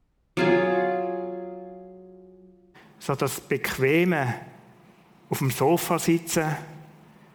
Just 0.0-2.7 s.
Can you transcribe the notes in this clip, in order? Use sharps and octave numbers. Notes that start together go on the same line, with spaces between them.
F#3 F4 G#4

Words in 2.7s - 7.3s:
so das Bequeme auf dem Sofa sitzen,